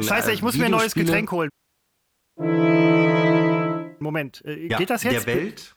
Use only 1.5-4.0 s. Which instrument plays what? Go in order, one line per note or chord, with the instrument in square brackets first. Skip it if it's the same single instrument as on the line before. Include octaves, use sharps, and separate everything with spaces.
[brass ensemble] D3 E3 F3 D#4 E4